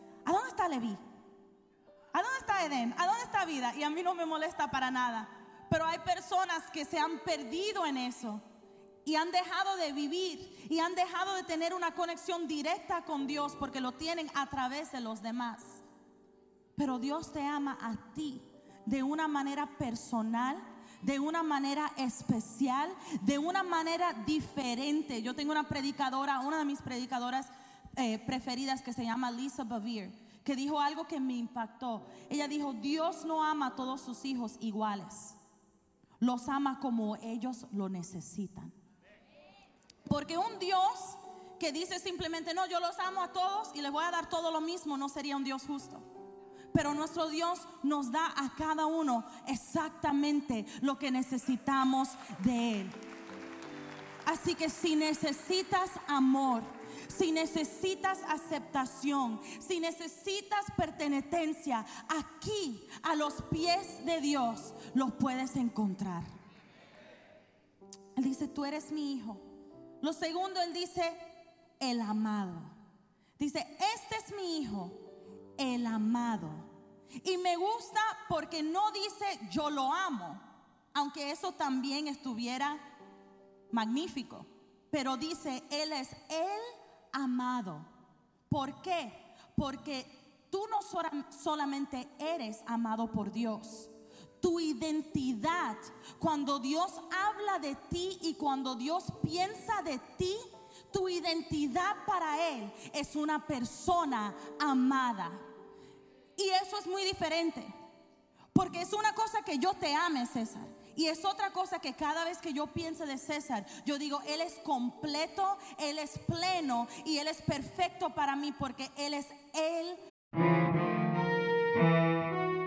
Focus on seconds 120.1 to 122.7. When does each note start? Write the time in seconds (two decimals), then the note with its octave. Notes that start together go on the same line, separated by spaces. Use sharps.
120.35 C#3 E3 F3
120.72 D#3 F3 A3
121.16 A#4
121.78 E3
122.32 F#4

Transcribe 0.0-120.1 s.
¿a dónde está Levi? ¿A dónde está Edén? ¿A dónde está vida? Y a mí no me molesta para nada. Pero hay personas que se han perdido en eso y han dejado de vivir y han dejado de tener una conexión directa con Dios porque lo tienen a través de los demás. Pero Dios te ama a ti de una manera personal, de una manera especial, de una manera diferente. Yo tengo una predicadora, una de mis predicadoras eh, preferidas que se llama Lisa Bavir, que dijo algo que me impactó. Ella dijo, Dios no ama a todos sus hijos iguales, los ama como ellos lo necesitan. Porque un Dios que dice simplemente, no, yo los amo a todos y les voy a dar todo lo mismo, no sería un Dios justo. Pero nuestro Dios nos da a cada uno exactamente lo que necesitamos de Él. Así que si necesitas amor, si necesitas aceptación, si necesitas pertenencia, aquí a los pies de Dios los puedes encontrar. Él dice, tú eres mi hijo lo segundo, él dice, el amado. Dice, este es mi hijo, el amado. Y me gusta porque no dice, yo lo amo, aunque eso también estuviera magnífico. Pero dice, él es el amado. ¿Por qué? Porque tú no solamente eres amado por Dios, tu identidad, cuando Dios habla de ti y cuando Dios piensa de ti, tu identidad para Él es una persona amada. Y eso es muy diferente. Porque es una cosa que yo te ame, César. Y es otra cosa que cada vez que yo pienso de César, yo digo, Él es completo, Él es pleno y Él es perfecto para mí porque Él es el